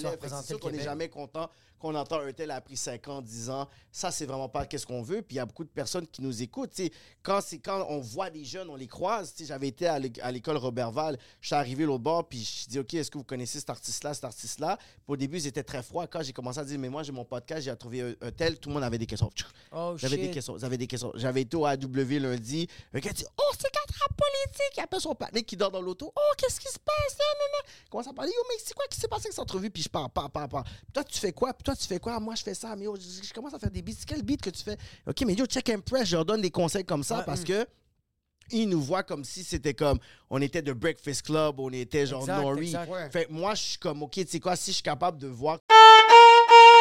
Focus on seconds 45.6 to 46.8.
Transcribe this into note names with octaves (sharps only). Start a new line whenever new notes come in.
A4
A#4
A#4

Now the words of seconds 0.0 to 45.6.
Fait que représenter C'est sûr le qu'on n'est Québec. jamais content qu'on entend un tel a pris 5 ans, 10 ans. Ça, c'est vraiment pas qu'est-ce qu'on veut. Puis il y a beaucoup de personnes qui nous écoutent. Tu sais, quand, c'est quand on voit des jeunes, on les croise. Tu sais, J'avais été à l'é- à l'école Robertval, je suis arrivé au bord, puis je dis, OK, est-ce que vous connaissez cet artiste-là, cet artiste-là? Puis au début, ils étaient très froids. Quand j'ai commencé à dire, mais moi, j'ai mon podcast, j'ai trouvé un, un tel, tout le monde avait des questions. Oh, J'avais des questions. J'avais des questions. J'avais été au AW lundi. Un gars dit Oh, c'est quatre politique. Il appelle son partenaire qui dort dans l'auto. Oh, qu'est-ce qui se passe? Là, là, là. Il commence à parler. Yo, mais c'est quoi qui s'est passé avec cette entrevue? Puis je parle, parle, parle, parle. Puis toi, tu fais quoi? Puis toi, tu fais quoi? Moi, je fais ça. Mais yo, je, je commence à faire des beats. Quel beat que tu fais? OK, mais yo, check and press. Je leur donne des conseils comme ça parce hum. que. Ils nous voient comme si c'était comme on était de Breakfast Club, on était genre Exact, Nori. exact. Ouais. Fait moi, je suis comme, OK, tu sais quoi, si je suis capable de voir